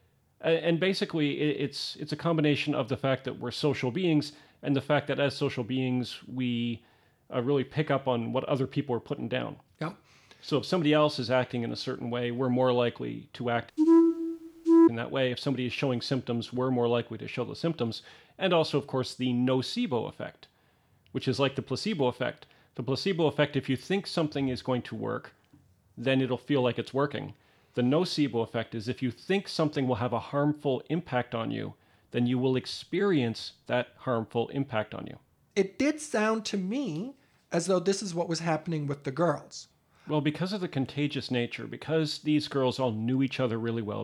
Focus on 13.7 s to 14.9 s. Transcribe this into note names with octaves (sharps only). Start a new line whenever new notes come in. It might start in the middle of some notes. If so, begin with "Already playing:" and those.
D#4
E4
E4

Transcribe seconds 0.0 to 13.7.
And basically, it's it's a combination of the fact that we're social beings and the fact that as social beings we uh, really pick up on what other people are putting down. So if somebody else is acting in a certain way, we're more likely to act